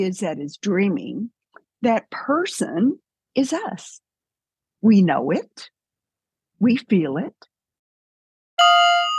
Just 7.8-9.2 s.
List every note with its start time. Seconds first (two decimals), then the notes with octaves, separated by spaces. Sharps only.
8.59 F5 D#6 F#7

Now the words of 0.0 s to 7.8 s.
is that is dreaming, that person is us. We know it, we feel it,